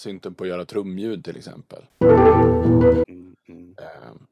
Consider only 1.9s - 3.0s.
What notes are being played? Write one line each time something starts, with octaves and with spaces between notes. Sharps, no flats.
E2 B4
A4
G4
A4
E2
E2
B4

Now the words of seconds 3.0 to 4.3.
mm, mm. Eh,